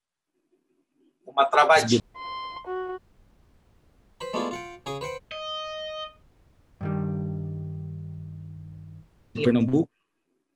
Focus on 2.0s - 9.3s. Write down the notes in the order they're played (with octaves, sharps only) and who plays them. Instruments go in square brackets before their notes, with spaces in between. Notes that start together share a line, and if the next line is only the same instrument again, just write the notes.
[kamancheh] C6
F#4
[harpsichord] B4 C5 B5
G#3 A3 B3 D4 E4 F4
F4 F#5 G5
C#3 G#4 G#5 D#6
B4 C5 F#5 G5
[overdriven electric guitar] D#5
[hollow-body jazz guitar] G2 D#3 G3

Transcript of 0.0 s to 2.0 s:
Uma travadinha.